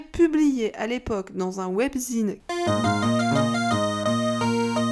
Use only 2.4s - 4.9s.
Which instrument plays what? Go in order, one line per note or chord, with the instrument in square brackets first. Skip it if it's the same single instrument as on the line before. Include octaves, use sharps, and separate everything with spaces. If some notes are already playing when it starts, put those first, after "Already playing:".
[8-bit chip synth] F4
[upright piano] G#2 [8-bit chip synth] D#5
[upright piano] A#2
[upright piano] G#2 [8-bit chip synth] F5
[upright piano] A#2 [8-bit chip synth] D#5
[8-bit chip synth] F5
[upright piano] C#3
[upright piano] A#2 [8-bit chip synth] D#5
[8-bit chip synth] F5
[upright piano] G#2 [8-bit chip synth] D#5
[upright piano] A#2 [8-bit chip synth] D#5
[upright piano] A#2 [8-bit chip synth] A#4
[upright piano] A#2 [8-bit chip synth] D#5